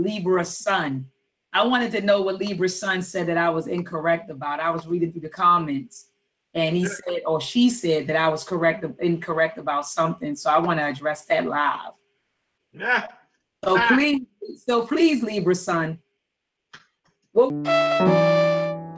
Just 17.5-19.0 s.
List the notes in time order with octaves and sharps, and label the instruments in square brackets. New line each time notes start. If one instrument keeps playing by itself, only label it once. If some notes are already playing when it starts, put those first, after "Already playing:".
Already playing: [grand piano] D3
[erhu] E5
[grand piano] F#3
[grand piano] E3 [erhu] D5